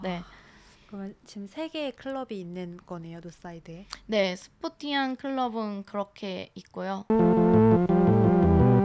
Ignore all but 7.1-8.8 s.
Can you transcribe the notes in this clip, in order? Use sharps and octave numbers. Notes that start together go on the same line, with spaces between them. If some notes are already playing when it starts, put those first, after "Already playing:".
Already playing: A3
F3
F3
A2
F3
F3 G3
A2
F3
E2
B2